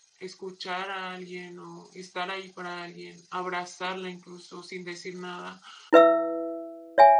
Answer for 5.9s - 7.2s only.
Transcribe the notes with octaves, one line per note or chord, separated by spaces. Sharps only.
E4 B4 E5 E6
C#5 E5 G#5